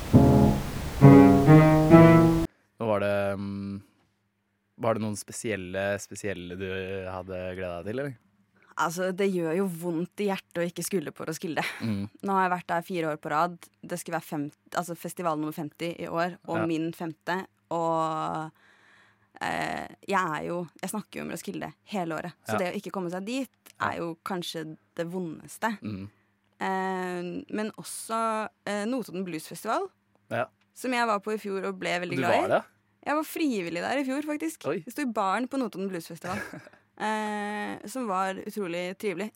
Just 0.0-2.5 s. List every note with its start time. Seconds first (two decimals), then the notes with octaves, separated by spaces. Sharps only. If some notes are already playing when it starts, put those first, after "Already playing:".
0.13 E1 E2 C#3 G#3 C#4
1.02 G2 C#3 G3 C#4 G#4 B4
1.47 D#3
1.91 A#2 E3 A#3 E4